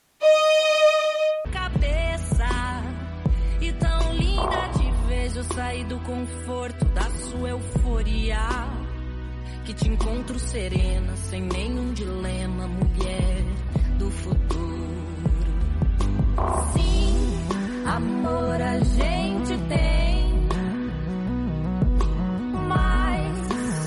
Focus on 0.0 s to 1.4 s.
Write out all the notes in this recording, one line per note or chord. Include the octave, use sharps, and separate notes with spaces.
D#5